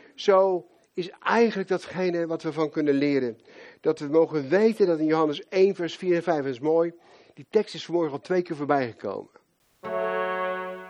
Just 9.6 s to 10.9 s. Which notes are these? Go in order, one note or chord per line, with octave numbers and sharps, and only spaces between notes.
F#3 A3 C#5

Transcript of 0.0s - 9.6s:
Zo is eigenlijk datgene wat we van kunnen leren. Dat we mogen weten dat in Johannes 1, vers 4 en 5 is mooi. Die tekst is vanmorgen al twee keer voorbij gekomen.